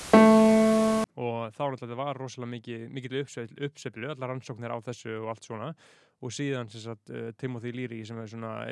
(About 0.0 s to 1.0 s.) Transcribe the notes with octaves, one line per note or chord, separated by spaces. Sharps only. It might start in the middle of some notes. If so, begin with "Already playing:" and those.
A3